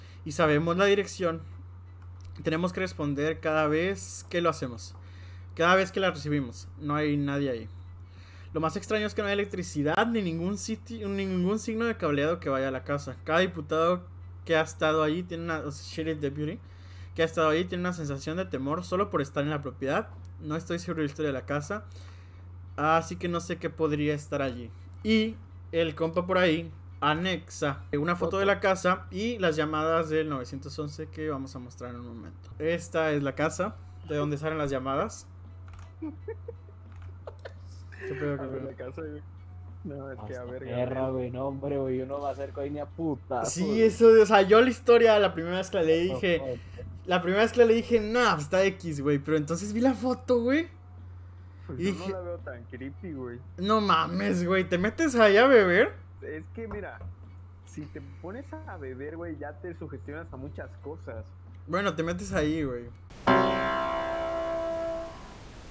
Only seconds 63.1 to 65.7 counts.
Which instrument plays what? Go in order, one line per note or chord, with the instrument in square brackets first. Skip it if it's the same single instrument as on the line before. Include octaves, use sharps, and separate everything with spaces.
[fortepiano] C2 F#3 [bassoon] E4